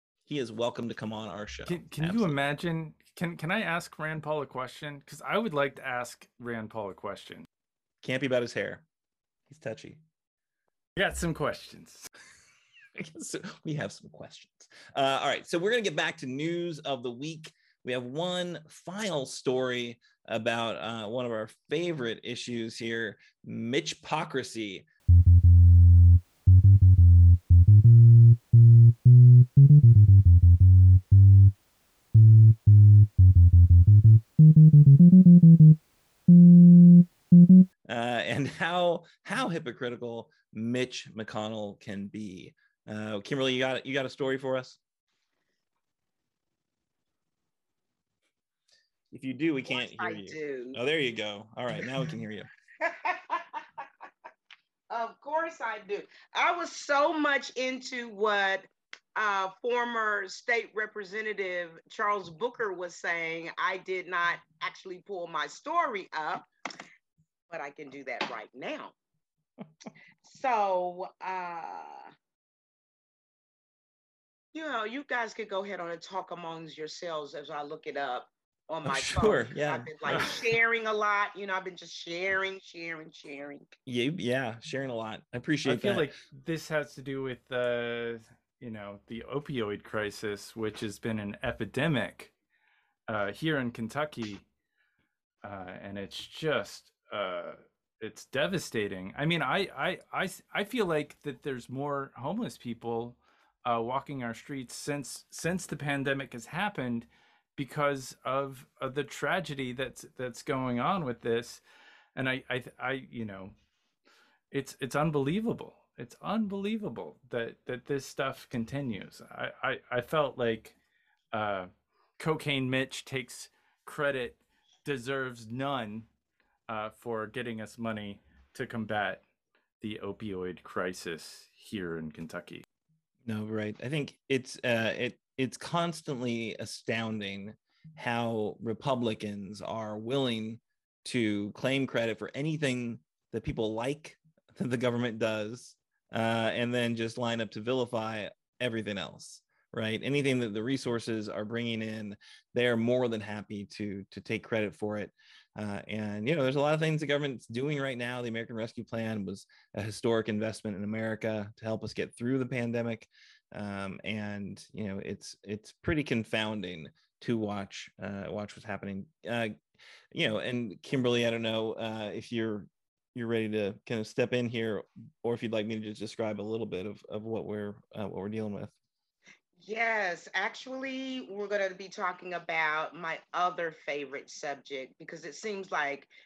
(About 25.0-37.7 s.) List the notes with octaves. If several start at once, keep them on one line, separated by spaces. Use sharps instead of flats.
F2
F2
F2
F#2
G2
F#2
F2
F2
G#2
A#2
A#2
B2
C#3
D3
A#2
G#2
G2
F2
F2
F#2
G2
A2
G#2
F#2
F2
F2
F2
G#2
A2
D#3
D#3
D3
C#3
F3
F#3
F3
E3
D#3
F3
F3
F#3